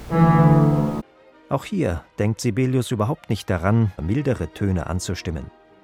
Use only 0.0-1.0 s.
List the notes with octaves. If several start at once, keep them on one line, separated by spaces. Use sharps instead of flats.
D2 E3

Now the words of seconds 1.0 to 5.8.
Auch hier denkt Sibelius überhaupt nicht daran, mildere Töne anzustimmen.